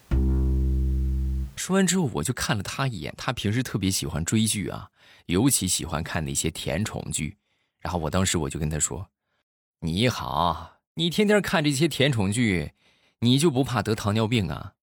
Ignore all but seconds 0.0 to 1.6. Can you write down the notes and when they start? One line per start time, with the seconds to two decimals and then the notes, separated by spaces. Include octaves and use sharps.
0.11 C2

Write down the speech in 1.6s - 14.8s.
说完之后，我就看了他一眼。他平时特别喜欢追剧啊，尤其喜欢看那些甜宠剧。然后我当时我就跟他说：“你好，你天天看这些甜宠剧，你就不怕得糖尿病啊？